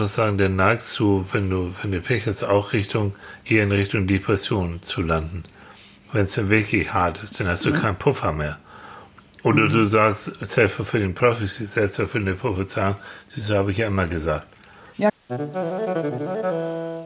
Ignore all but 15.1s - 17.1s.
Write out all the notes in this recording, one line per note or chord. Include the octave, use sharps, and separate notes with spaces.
B2
D3
F#3
E3
F#3
A3
F#3
E3
D3
B2
D3
F#3
A3
F#3
E3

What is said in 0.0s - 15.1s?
sagen, dann neigst du, wenn du, wenn du Pech hast, auch Richtung, eher in Richtung Depression zu landen. Wenn es dann wirklich hart ist, dann hast du keinen Puffer mehr. Oder du sagst, self-fulfilling prophecy, selbsterfüllende Prophezeiung, das habe ich ja immer gesagt Ja,